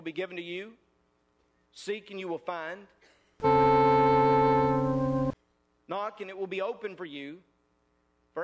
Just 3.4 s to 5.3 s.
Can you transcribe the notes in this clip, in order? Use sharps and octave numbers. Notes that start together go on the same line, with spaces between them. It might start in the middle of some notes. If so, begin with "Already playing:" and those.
C#3 C4 A4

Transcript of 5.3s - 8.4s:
Knock and it will be open for you. For